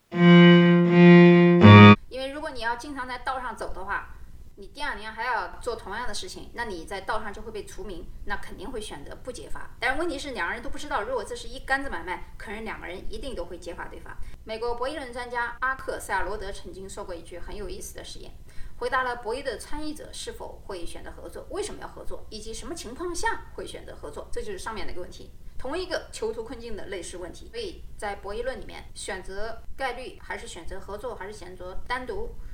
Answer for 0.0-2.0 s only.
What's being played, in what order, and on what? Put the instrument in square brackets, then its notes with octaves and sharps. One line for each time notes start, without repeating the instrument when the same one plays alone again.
[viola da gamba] F3
F3
G#2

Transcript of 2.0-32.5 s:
因为如果你要经常在道上走的话。你第二年还要做同样的事情，那你在道上就会被除名，那肯定会选择不揭发。但是问题是，两个人都不知道，如果这是一竿子买卖，可能两个人一定都会揭发对方。美国博弈论专家阿克塞尔罗德曾经说过一句很有意思的实验，回答了博弈的参与者是否会选择合作，为什么要合作，以及什么情况下会选择合作，这就是上面的一个问题，同一个囚徒困境的类似问题。所以在博弈论里面，选择概率还是选择合作，还是选择单独？